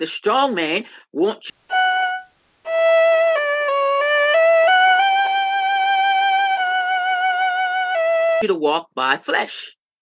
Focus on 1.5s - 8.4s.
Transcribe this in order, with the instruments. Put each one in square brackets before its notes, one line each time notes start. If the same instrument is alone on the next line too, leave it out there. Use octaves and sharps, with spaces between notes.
[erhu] F#5
E5
D5
C#5
D5
E5
F#5
G5
G5
F#5
E5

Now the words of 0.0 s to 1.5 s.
the strong man wants